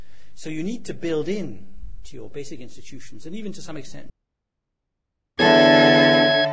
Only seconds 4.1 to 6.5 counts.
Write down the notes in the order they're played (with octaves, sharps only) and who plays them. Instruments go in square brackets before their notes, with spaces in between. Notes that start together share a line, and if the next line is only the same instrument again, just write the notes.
[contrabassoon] E2 [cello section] D3 A4 [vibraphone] C#5 E5 [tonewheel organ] G#6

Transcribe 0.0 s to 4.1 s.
So you need to build in to your basic institutions, and even to some extent